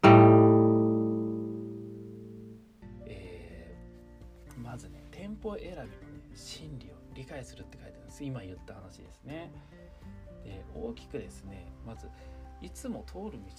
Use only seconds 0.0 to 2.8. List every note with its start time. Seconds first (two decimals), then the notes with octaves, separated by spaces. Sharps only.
0.03 A2 G3 D#4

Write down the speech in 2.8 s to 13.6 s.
えー、まずね店舗選びのね心理を理解するって書いてあるんです。今言った話ですね。で大きくですねまずいつも通る道で